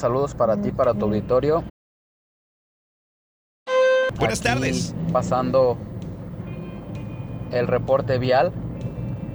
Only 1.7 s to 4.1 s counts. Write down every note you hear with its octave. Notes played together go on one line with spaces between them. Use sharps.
C5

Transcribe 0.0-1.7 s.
Saludos para ti, para tu auditorio.